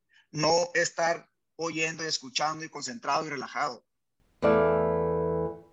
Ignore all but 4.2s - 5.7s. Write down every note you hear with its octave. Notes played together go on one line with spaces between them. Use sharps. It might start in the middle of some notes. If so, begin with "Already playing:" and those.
E2 E3 A3 A4 D5 F5